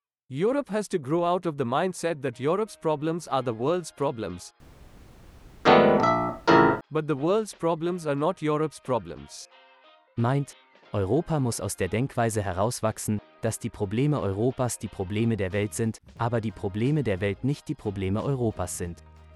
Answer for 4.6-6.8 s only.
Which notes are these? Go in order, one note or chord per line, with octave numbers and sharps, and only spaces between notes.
F2 G#2 D#3 G3 A3 B3
A#1 E5
A1 F2 C#3 E4 A#4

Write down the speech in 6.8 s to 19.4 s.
but the world's problems are not Europe's problems meint, Europa muss aus der Denkweise herauswachsen, dass die Probleme Europas die Probleme der Welt sind, aber die Probleme der Welt nicht die Probleme Europas sind.